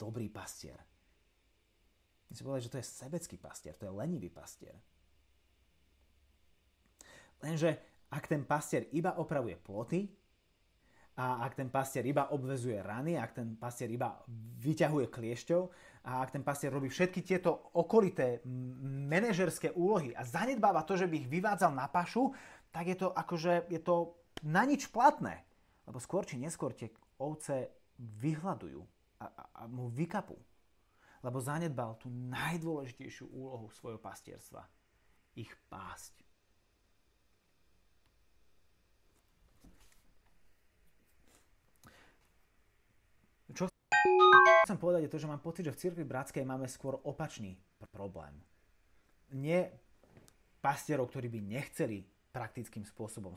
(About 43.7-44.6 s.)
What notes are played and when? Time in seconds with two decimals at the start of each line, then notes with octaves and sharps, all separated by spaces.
43.92 F#5 G#5 G6 A#6 D#7
44.05 F#4
44.19 D#6
44.33 C6 C#6 G6
44.46 E5 C#7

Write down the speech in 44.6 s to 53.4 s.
chcem povedať je to, že mám pocit, že v cirkvi bratskej máme skôr opačný problém. Nie pastierov, ktorí by nechceli praktickým spôsobom